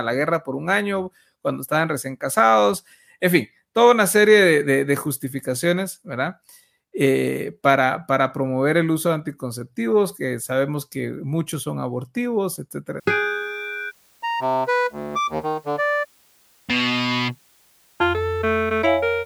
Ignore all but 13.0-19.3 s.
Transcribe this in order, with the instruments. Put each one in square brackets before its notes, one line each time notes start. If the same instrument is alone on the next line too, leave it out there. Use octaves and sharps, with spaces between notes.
[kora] G#4 [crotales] F#6 G6 D7
[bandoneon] A#5
C3
B4
D2
D6
D#2
D#3
D3
D5
[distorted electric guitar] B2
[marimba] F2 [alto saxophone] F4
[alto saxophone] A4
A3
A3
[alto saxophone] E4 [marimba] C#5 F5 G#5
[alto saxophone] A#4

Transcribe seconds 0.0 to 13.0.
a la guerra por un año cuando estaban recién casados. En fin, toda una serie de, justificaciones, ¿verdad? eh, para, para promover el uso de anticonceptivos, que sabemos que muchos son abortivos, etcétera,